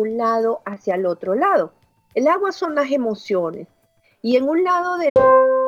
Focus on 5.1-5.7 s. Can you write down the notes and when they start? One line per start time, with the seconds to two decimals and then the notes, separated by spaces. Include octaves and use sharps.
5.16 C5